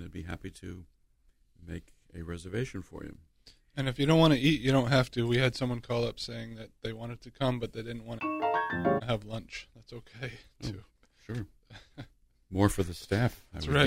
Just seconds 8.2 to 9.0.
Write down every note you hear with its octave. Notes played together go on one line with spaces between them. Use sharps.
D#4 C#6 E7
A4 D#5 F5 A#5
A#5 C#6 G6 G#6
F2 A6
A1 C#3 G3 C#5 F5 C#6